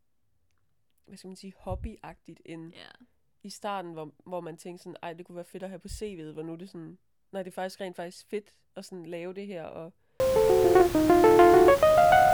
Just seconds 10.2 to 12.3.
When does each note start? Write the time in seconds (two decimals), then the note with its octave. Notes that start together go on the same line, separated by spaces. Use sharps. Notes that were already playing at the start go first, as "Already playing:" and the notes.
Already playing: C5
10.36 A4
10.50 F#4
10.64 F4
10.75 F#4
10.80 F4
10.95 D#4
11.10 F4
11.24 A4
11.39 F4
11.54 F#4
11.68 C#5
11.83 D#5
11.98 F5
12.12 F#5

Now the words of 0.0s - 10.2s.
hvad skal man sige, hobbyagtigt, end Ja. i starten, hvor, hvor man tænkte sådan, ej, det kunne være fedt at have på CV'et, hvor nu er det sådan, nej, det er faktisk rent faktisk fedt at sådan lave det her, og